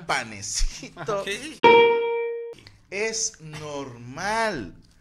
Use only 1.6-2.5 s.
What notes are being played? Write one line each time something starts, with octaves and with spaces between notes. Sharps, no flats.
A#4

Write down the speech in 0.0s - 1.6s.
un panecito.